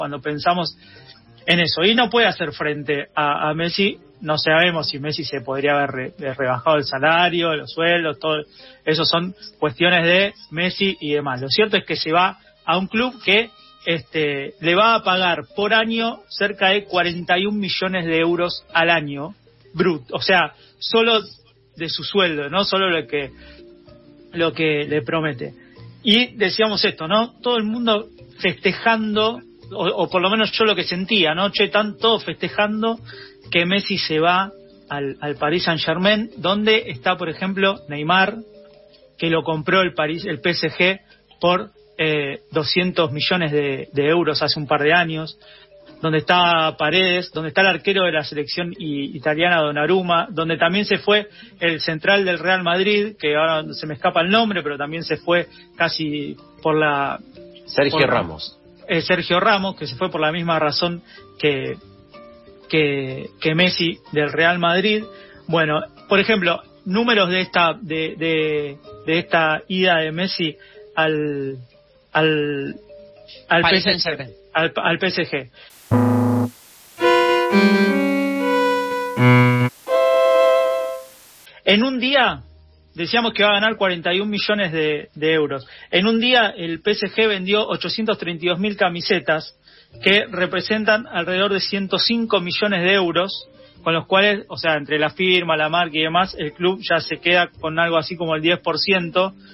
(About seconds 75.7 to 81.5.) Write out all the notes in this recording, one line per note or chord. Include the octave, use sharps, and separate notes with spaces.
A2 B3
F4 B4
G3 G#3 G4
C#4
B4
B2
C5 E5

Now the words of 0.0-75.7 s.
Cuando pensamos en eso. Y no puede hacer frente a, Messi no sabemos si Messi se podría haber rebajado el salario, los sueldos, todo eso son cuestiones de Messi y demás. Lo cierto es que se va a un club que este, le va a pagar por año cerca de 41 millones de euros al año, brut, o sea, solo de su sueldo, no solo lo que lo que le promete. Y decíamos esto, ¿no? Todo el mundo festejando, o, o por lo menos yo lo que sentía, ¿no? Che, todos festejando que Messi se va al, al Paris Saint Germain, donde está, por ejemplo, Neymar, que lo compró el, Paris, el PSG por eh, 200 millones de, euros hace un par de años, donde está Paredes, donde está el arquero de la selección italiana Donnarumma, donde también se fue el central del Real Madrid, que ahora se me escapa el nombre, pero también se fue casi por la... Sergio Ramos. Eh, Sergio Ramos, que se fue por la misma razón que, que, Messi del Real Madrid. Bueno, por ejemplo, números de esta de, de, esta ida de Messi al al al PSG, al, PSG.